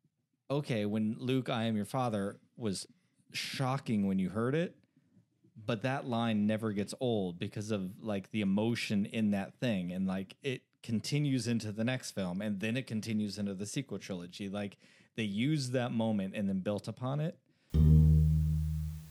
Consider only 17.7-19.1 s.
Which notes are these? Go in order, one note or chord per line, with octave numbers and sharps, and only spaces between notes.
D#2